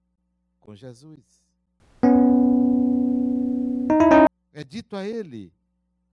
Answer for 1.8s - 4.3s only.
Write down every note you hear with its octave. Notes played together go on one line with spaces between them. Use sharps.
B3 C#4
D#4
E4
C#4 D#4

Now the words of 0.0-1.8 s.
com Jesus.